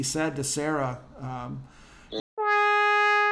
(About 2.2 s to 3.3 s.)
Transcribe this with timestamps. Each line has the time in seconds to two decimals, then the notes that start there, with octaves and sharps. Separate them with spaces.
2.39 G#4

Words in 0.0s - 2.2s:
said to Sarah. Um, mm-hmm.